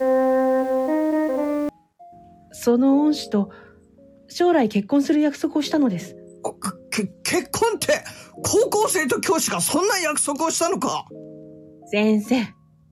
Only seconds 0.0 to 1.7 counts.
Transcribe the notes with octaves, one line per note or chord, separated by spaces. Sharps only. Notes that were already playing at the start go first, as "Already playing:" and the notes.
Already playing: C4
C4
D#4
D#4
C4
D4